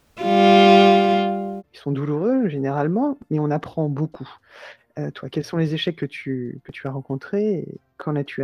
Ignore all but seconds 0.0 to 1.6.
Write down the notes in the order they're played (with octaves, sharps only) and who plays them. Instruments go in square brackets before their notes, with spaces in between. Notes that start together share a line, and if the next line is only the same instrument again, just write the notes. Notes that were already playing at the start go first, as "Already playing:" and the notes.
[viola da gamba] G3 F4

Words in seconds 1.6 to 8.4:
Ils sont douloureux généralement, mais on apprend beaucoup. Euh, toi, quels sont les échecs que tu, que tu as rencontrés et qu'en as-tu